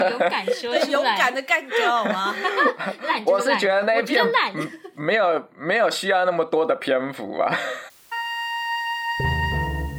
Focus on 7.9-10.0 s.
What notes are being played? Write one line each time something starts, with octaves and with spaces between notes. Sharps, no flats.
A#5
D#2 C3
C#2 D3 E3